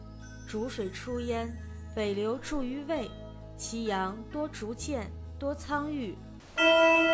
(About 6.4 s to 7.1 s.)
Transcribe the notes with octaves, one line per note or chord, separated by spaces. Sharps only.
E4 F6 B6 E7 G7